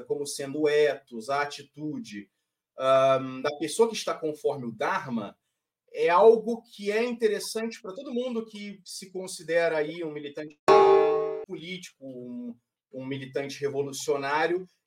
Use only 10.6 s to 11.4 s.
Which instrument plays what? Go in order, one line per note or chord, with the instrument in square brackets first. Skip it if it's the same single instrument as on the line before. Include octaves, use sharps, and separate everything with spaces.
[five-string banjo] D#3 [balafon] G4 A4 G#5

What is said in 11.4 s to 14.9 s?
político, um, um militante revolucionário,